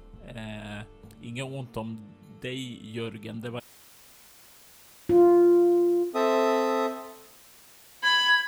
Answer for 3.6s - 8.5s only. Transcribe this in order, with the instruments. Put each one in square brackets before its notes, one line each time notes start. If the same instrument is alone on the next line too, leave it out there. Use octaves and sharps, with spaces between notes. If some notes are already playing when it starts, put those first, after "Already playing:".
[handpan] F4
[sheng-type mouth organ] C4 A4 E5 D#6
[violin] B5 [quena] G#6